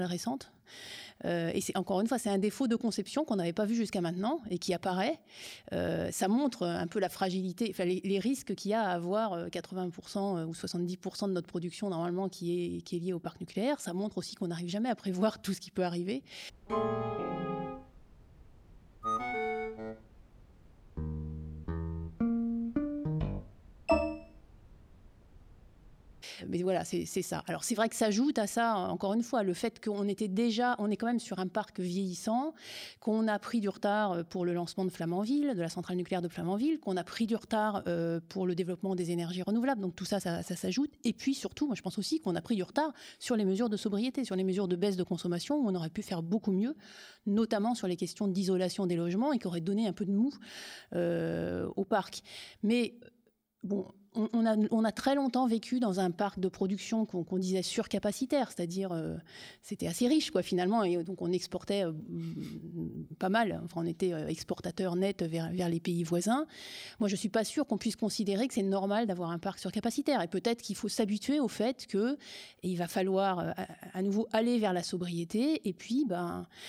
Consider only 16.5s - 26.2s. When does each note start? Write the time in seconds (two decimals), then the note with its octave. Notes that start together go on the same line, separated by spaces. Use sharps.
16.70 A#2 G3 A3 G#4 C6
17.18 D#3 F3 F#3 C4
19.04 A2 D#6
19.19 B2 F#5
19.33 A3
19.77 A2
20.97 D#2
21.68 E2
22.20 A#3
22.76 D4
23.05 D#3
23.20 G1
23.89 D2 D#4 D5 E5 E7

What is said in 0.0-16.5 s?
récentes. Euh, et c'est encore une fois, c'est un défaut de conception qu'on n'avait pas vu jusqu'à maintenant et qui apparaît. Euh, ça montre un peu la fragilité, les, risques qu'il y a à avoir 80% euh, ou 70% de notre production normalement qui est, qui est liée au parc nucléaire. Ça montre aussi qu'on n'arrive jamais à prévoir tout ce qui peut arriver.